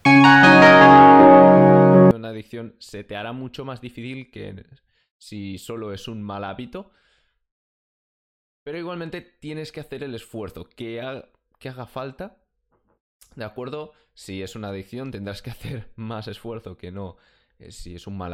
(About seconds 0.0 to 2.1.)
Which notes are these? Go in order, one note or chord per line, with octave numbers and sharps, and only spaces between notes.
C#3 G#5 C#6
F#5 A#5
F#3 D#4 D#5 G#5
A#4 D#5
C#3 G#4 C#5
F#3 D#4
C#3
F#3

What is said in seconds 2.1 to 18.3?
en una adicción se te hará mucho más difícil que si solo es un mal hábito. Pero igualmente tienes que hacer el esfuerzo que, que haga falta. ¿De acuerdo? Si es una adicción tendrás que hacer más esfuerzo que no eh, si es un mal